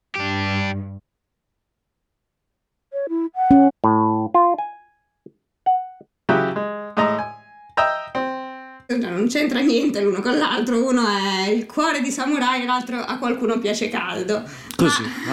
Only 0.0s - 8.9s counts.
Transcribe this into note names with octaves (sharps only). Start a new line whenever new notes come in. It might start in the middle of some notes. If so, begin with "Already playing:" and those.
G2 D4 G4
C#5
E4
F#5
C#4
A2
F4
G#5
F#5
C#3 F#3 E4 G4
G#3
A2 G#3 D#5 A#5
G#5
D#5 E5 G5 A#5
C4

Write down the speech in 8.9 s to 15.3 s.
non c'entra niente l'uno con l'altro, uno è il cuore di samurai l'altro a qualcuno piace caldo. Così, Ma...